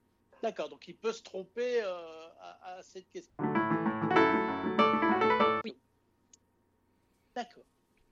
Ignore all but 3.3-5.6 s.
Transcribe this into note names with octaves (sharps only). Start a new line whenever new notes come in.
D3 F#3 A3
A2 E4
E3 A3
A2
E3 A3
F#4
F#2 E4 A4
F#3 A3
F#2
F#3 A3
A2 A4 D5
A3
E4
A2 F#4
A3 A4
B4
A2 A4 D5